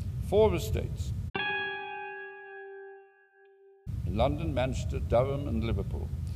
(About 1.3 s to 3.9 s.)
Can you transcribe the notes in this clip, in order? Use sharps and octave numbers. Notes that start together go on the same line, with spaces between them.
G4 G#5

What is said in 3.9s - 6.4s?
in London, Manchester, Durham, and Liverpool,